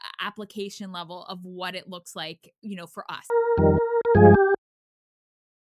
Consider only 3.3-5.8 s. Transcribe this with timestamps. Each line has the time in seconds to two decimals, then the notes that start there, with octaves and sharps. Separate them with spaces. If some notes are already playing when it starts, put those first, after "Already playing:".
Already playing: A#4
3.57 F2 D#3 G3
4.05 A#4
4.15 G2 F3 G#3 G#4
4.34 G4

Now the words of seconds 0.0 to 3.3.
application level of what it looks like you know for us.